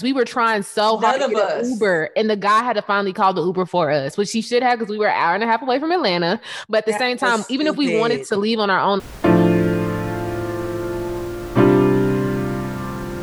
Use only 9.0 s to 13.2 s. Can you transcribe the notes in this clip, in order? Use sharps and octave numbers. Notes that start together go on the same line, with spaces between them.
A2 F3 A3 D4 F4
C3 G3 D4 F4